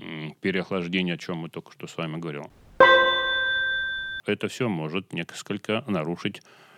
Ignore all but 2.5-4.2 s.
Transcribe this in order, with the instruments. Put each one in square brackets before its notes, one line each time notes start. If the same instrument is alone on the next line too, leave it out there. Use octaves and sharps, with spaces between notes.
[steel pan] C5 B5 [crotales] G6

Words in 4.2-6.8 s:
Это все может несколько нарушить